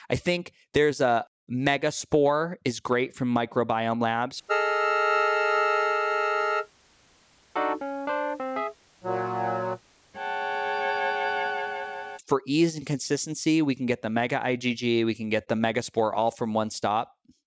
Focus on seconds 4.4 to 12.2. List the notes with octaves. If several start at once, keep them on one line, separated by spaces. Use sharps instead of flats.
G#4 A4 D#5 E6 F6
D4 D#4 F#4 A4
C#4
D4 C5
C4
G#4 E5
A#2 F#3
G#4 C#5 F#5 G5 A5